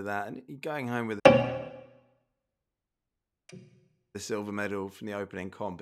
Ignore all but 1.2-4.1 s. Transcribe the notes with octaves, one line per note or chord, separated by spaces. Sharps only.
B2 C4 C#4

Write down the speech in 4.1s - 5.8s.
a silver medal from the opening comp.